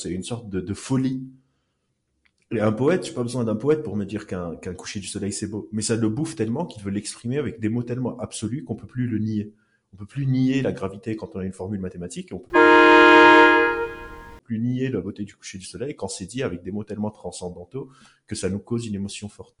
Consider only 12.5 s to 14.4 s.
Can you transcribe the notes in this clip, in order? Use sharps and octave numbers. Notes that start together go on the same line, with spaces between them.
D#4 F4 G#4 A#4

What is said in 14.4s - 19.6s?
plus nier la beauté du coucher du soleil quand c'est dit avec des mots tellement transcendantaux que ça nous cause une émotion forte.